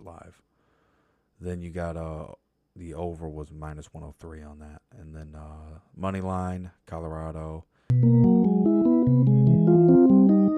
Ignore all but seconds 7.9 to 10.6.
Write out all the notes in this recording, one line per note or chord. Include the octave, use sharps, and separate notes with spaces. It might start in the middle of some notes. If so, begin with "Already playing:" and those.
Already playing: B2
A#3
F#3
G#3
E4
B3
C3
G#3
E3
F4
C4
G3
D#4